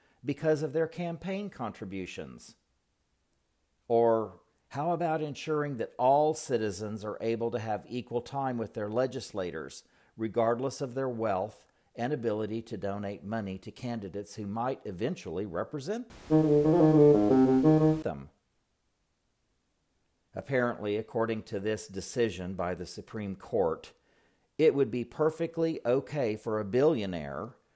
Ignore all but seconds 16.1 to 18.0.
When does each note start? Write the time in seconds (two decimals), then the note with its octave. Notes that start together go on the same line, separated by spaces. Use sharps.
16.31 D#3
16.43 D#3
16.48 D3
16.64 D#3
16.73 F3
16.81 D#3
16.93 D#3
16.97 D3
17.14 G#2
17.30 C3
17.47 C3
17.63 D#3
17.80 D#3